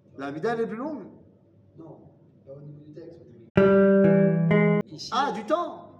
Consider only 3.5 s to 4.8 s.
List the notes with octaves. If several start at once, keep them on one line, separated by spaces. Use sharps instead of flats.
G3
E3
G#3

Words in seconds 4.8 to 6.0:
Ah, du temps